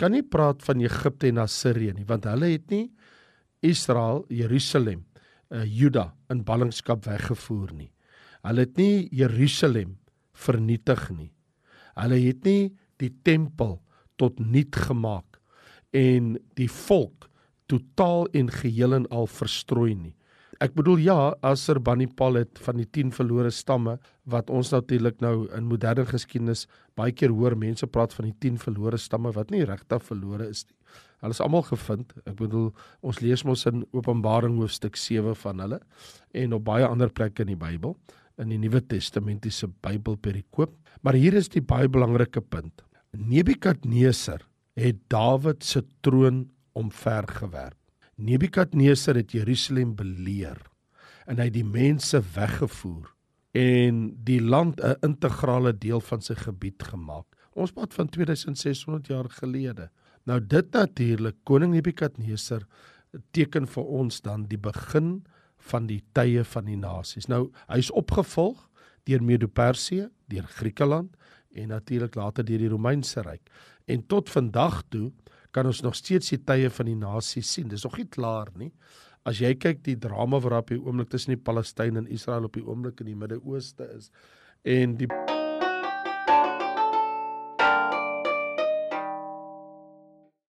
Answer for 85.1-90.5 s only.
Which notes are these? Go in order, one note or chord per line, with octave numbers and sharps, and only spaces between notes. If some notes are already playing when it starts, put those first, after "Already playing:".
Already playing: D#3 F#3 A#3
D#4
F#4
G4
G4
D3 F#3 A#3 D4
F#4
G4
A4
A4
D3 G3 A#3 A#4
D5
D5
D#5
D#3 G3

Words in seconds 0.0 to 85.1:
kan nie praat van Egipte en Assirië nie, want hulle het nie Israel, Jerusalem, uh, Juda in ballingskap weggevoer nie. Hulle het nie Jerusalem vernietig nie. Hulle het nie die tempel tot niet gemaak en die volk totaal en geheel en al verstrooi nie. Ek bedoel ja, Aserbanipal het van die 10 verlore stamme wat ons natuurlik nou in moderne geskiedenis baie keer hoor mense praat van die 10 verlore stamme wat nie regtig verlore is nie. Hulle is almal gevind. Ek bedoel ons lees mos in Openbaring hoofstuk 7 van hulle en op baie ander plekke in die Bybel in die Nuwe Testamentiese Bybel perikoop. Maar hier is die baie belangrike punt. Nebukadneser het Dawid se troon omvergewerp. Nebukadneser het Jerusalem beleer en hy het die mense weggevoer en die land 'n integrale deel van sy gebied gemaak. Ons praat van 2600 jaar gelede. Nou dit natuurlik koning Nebukadneser teken vir ons dan die begin van die tye van die nasies. Nou hy's opgevolg deur Medo-Persië, deur Griekeland en natuurlik later deur die Romeinse ryk. En tot vandag toe kan ons nog steeds die tye van die nasie sien. Dis nog nie klaar nie. As jy kyk die drama wat op die oomblik tussen die Palestyn en Israel op die oomblik in die Midde-Ooste is en die